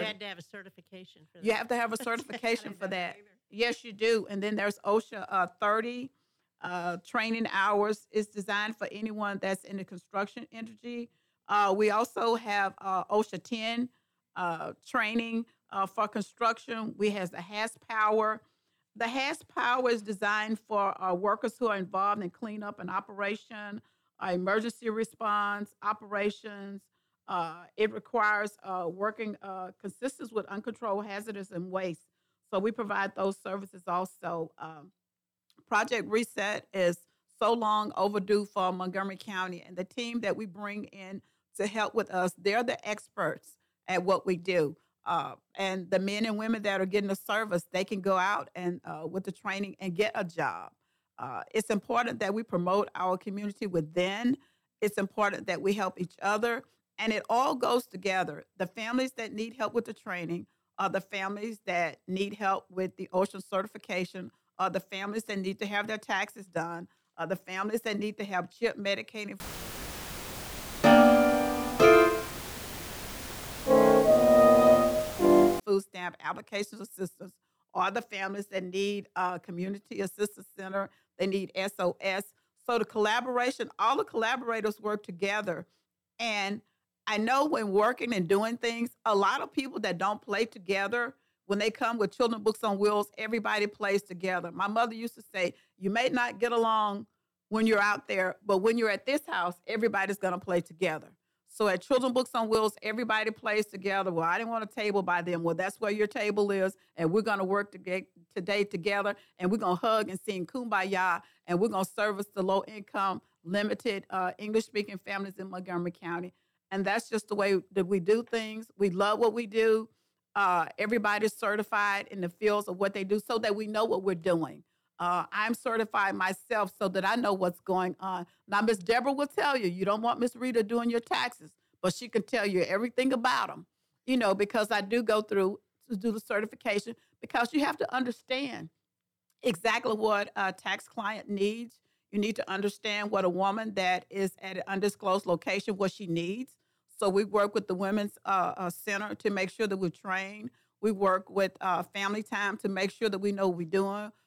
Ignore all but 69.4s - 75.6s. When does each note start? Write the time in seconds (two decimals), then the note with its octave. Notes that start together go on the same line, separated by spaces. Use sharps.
70.84 A#3 B3 D4 D5 G5
71.80 E4 F4 A4 C5 D#6 D7
73.67 D#3 A3 C#4 C5
74.05 D#2 A#2 B3 D#5
75.19 E3 G3 B3 D4 F4